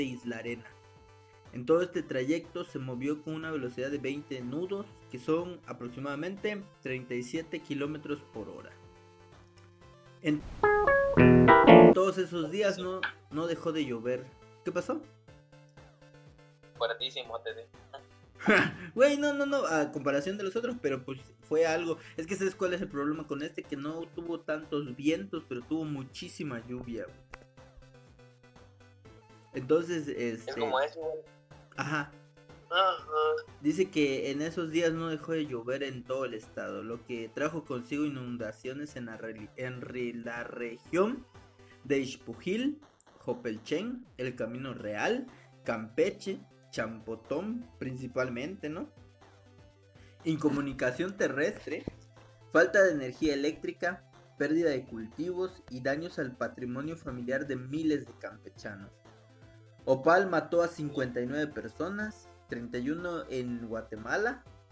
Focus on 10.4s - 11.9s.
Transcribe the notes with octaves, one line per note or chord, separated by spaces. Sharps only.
G#4
C#5
E2 B2
E4 G4 A#4 B4 E5
E3 F3 A3 A#3 C#4 D4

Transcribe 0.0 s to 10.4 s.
Isla Arena. En todo este trayecto se movió con una velocidad de 20 nudos, que son aproximadamente 37 kilómetros por hora. En